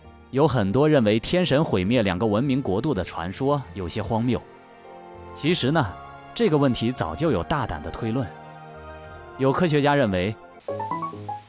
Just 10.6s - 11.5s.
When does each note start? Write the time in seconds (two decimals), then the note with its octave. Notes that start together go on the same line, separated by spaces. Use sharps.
10.68 G#2 C#5
10.80 A5
10.91 E3 B5
11.02 C#6
11.13 G#2
11.28 G#5